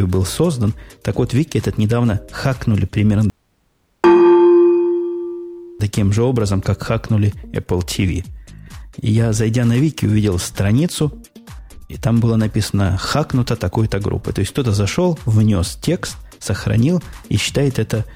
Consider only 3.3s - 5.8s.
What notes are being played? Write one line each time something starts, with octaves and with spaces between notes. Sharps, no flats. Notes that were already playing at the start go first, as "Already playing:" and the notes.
F4 A5 D6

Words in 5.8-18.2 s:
таким же образом, как хакнули Apple TV. И я, зайдя на вики, увидел страницу, и там было написано «хакнута такой-то группы». То есть кто-то зашел, внес текст, сохранил и считает это